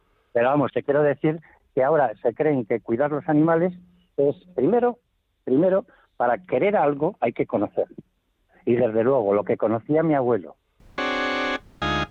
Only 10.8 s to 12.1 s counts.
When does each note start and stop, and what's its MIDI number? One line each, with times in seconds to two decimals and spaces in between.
10.98 11.56 60
10.98 11.56 62
10.98 11.56 66
10.98 11.56 68
10.98 11.56 73
11.82 12.03 38
11.82 12.03 56
11.82 12.03 63
11.82 12.03 65
11.82 12.03 80
11.82 12.03 87